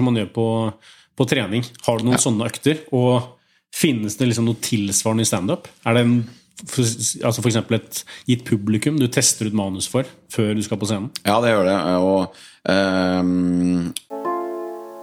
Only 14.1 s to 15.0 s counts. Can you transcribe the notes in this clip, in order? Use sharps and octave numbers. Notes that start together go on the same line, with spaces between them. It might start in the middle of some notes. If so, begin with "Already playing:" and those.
Already playing: A3 C#4
F4